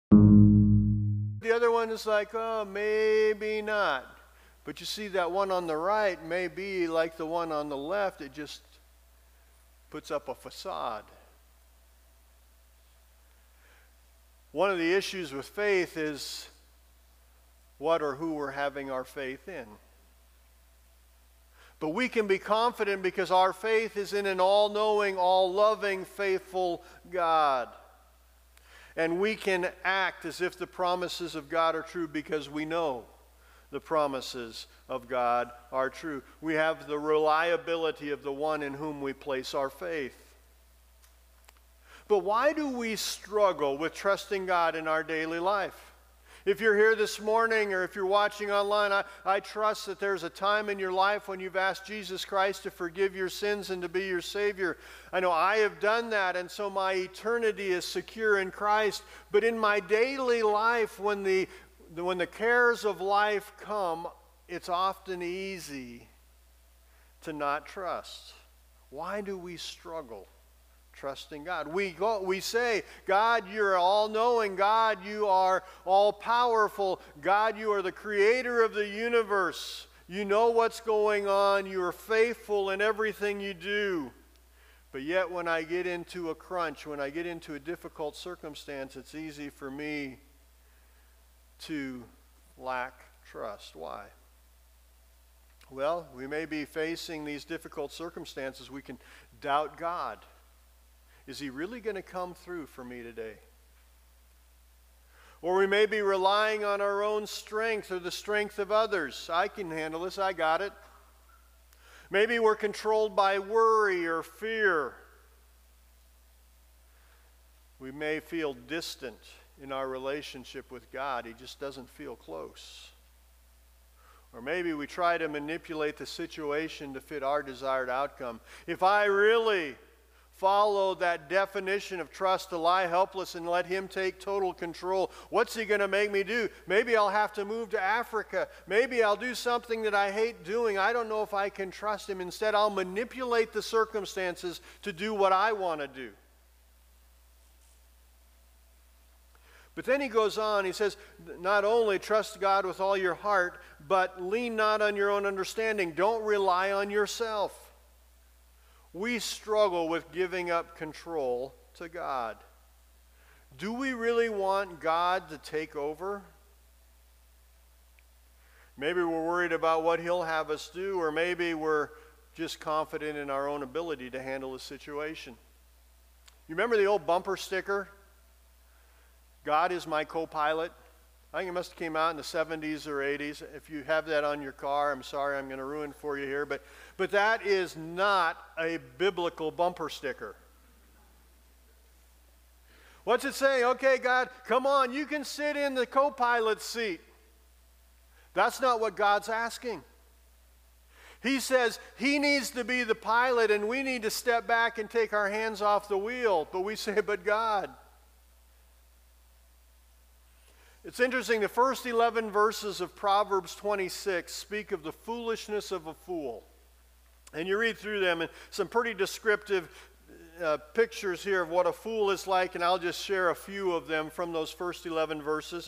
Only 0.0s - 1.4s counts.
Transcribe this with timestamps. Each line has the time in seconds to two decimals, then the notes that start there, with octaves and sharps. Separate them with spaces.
0.11 A1 G#2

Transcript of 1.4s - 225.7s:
The other one is like, oh, maybe not. But you see, that one on the right may be like the one on the left. It just puts up a facade. One of the issues with faith is what or who we're having our faith in. But we can be confident because our faith is in an all knowing, all loving, faithful God. And we can act as if the promises of God are true because we know the promises of God are true. We have the reliability of the one in whom we place our faith. But why do we struggle with trusting God in our daily life? If you're here this morning or if you're watching online, I, I trust that there's a time in your life when you've asked Jesus Christ to forgive your sins and to be your Savior. I know I have done that, and so my eternity is secure in Christ. But in my daily life, when the, when the cares of life come, it's often easy to not trust. Why do we struggle? Trusting God. We, go, we say, God, you're all knowing. God, you are all powerful. God, you are the creator of the universe. You know what's going on. You are faithful in everything you do. But yet, when I get into a crunch, when I get into a difficult circumstance, it's easy for me to lack trust. Why? Well, we may be facing these difficult circumstances. We can doubt God. Is he really going to come through for me today? Or we may be relying on our own strength or the strength of others. I can handle this, I got it. Maybe we're controlled by worry or fear. We may feel distant in our relationship with God, He just doesn't feel close. Or maybe we try to manipulate the situation to fit our desired outcome. If I really follow that definition of trust to lie helpless and let Him take total control. What's He going to make me do? Maybe I'll have to move to Africa. Maybe I'll do something that I hate doing. I don't know if I can trust Him. Instead, I'll manipulate the circumstances to do what I want to do. But then he goes on, he says, not only trust God with all your heart, but lean not on your own understanding. Don't rely on yourself. We struggle with giving up control to God. Do we really want God to take over? Maybe we're worried about what He'll have us do, or maybe we're just confident in our own ability to handle the situation. You remember the old bumper sticker God is my co pilot. I think it must have came out in the 70s or 80s. If you have that on your car, I'm sorry, I'm going to ruin for you here. But, but that is not a biblical bumper sticker. What's it say? Okay, God, come on, you can sit in the co pilot seat. That's not what God's asking. He says he needs to be the pilot and we need to step back and take our hands off the wheel. But we say, but God, it's interesting, the first 11 verses of Proverbs 26 speak of the foolishness of a fool. And you read through them, and some pretty descriptive uh, pictures here of what a fool is like, and I'll just share a few of them from those first 11 verses.